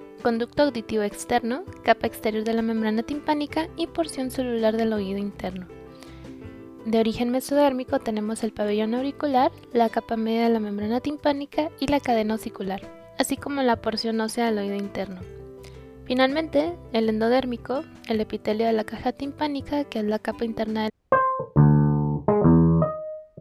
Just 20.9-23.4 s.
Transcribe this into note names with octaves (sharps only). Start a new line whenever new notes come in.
C5
D2
G#3
E2
D#5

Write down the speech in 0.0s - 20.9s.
conducto auditivo externo, capa exterior de la membrana timpánica y porción celular del oído interno. De origen mesodérmico tenemos el pabellón auricular, la capa media de la membrana timpánica y la cadena ocicular, así como la porción ósea del oído interno. Finalmente, el endodérmico, el epitelio de la caja timpánica, que es la capa interna de